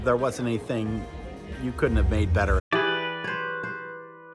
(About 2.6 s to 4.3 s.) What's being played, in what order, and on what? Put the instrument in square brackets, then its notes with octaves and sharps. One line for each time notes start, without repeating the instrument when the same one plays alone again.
[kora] E3 G4 G#4 [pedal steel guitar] B4 D5
[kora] C5 C#5
C5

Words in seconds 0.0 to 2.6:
There wasn't anything you couldn't have made better